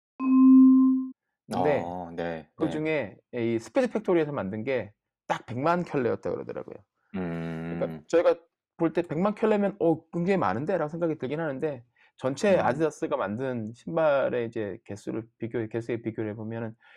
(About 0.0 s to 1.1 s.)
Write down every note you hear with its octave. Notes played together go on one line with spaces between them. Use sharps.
C4